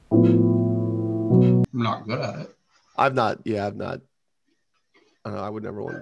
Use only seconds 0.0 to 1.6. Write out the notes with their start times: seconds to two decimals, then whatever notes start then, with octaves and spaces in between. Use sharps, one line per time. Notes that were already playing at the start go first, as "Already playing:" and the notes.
0.11 A2 F3 B3
1.30 B2 F#3 B3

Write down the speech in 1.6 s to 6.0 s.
I'm not good at it. I've not. Yeah, I've not. I don't know. I would never want